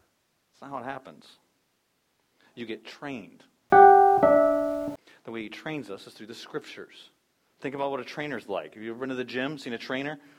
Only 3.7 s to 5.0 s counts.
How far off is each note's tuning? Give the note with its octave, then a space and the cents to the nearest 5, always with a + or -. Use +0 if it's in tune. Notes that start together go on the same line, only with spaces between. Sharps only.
G4 +5 F#5 +0
D4 -10 E5 -25